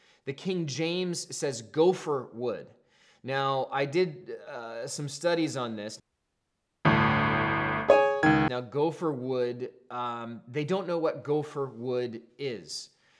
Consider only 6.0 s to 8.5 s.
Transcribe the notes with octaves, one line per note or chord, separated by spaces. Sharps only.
G1 D2 A2
G#4 C#5 G#5
C#2 D#3 G#6